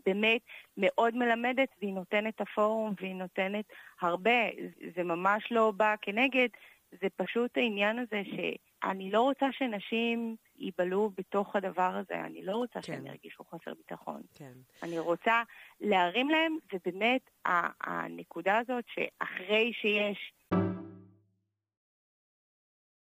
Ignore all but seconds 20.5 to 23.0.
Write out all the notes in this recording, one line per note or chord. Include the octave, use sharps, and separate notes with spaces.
G#2 F#3 D4 E4 G4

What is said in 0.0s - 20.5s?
באמת מאוד מלמדת, והיא נותנת את הפורום, והיא נותנת הרבה. זה ממש לא בא כנגד. זה פשוט העניין הזה שאני לא רוצה שנשים ייבלעו בתוך הדבר הזה, אני לא רוצה כן. שהם ירגישו חוסר ביטחון. כן. אני רוצה להרים להם, ובאמת הנקודה הזאת שאחרי שיש